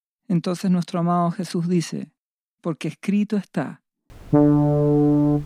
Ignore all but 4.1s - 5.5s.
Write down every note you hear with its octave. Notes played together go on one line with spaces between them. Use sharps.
D3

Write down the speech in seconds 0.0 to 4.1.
Entonces nuestro amado Jesús dice, porque escrito está,